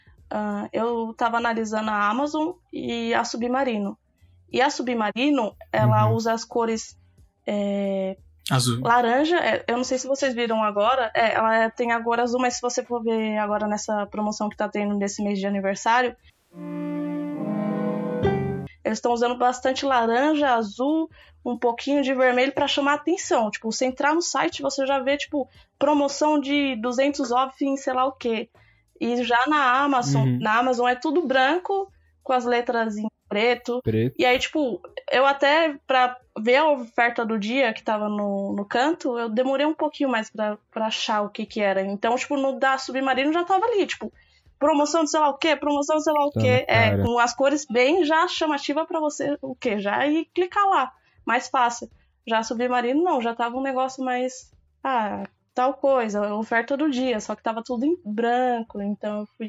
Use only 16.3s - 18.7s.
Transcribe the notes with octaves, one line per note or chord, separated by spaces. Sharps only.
F3 D4
D#3 F3 G#3 A3 C4
B4
C#2 F#2 C#3 G4 G5